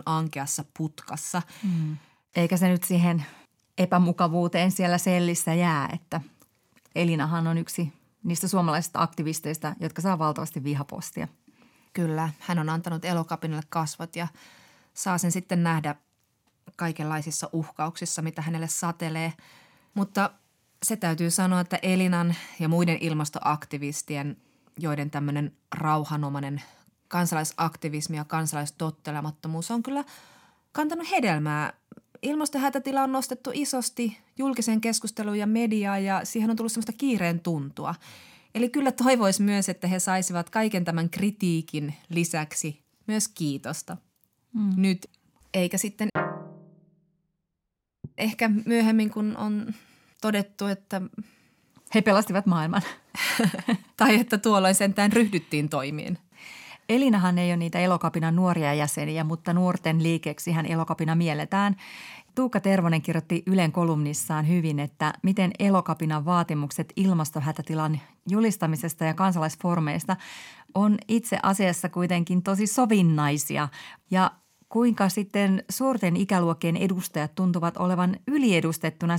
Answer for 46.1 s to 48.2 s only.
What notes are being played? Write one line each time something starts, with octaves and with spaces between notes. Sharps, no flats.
D#3 F3 G3 D#4 F4 C#5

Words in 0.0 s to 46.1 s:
ankeassa putkassa. Mm. Eikä se nyt siihen epämukavuuteen siellä sellissä jää, että Elinahan on yksi niistä suomalaisista aktivisteista, jotka saa valtavasti vihapostia– Kyllä, hän on antanut elokapinalle kasvot ja saa sen sitten nähdä kaikenlaisissa uhkauksissa, mitä hänelle satelee. Mutta se täytyy sanoa, että Elinan ja muiden ilmastoaktivistien, joiden tämmöinen rauhanomainen kansalaisaktivismi ja kansalaistottelemattomuus on kyllä kantanut hedelmää. Ilmastohätätila on nostettu isosti julkiseen keskusteluun ja mediaan ja siihen on tullut semmoista kiireen tuntua– Eli kyllä toivoisi myös, että he saisivat kaiken tämän kritiikin lisäksi myös kiitosta. Mm. Nyt, eikä sitten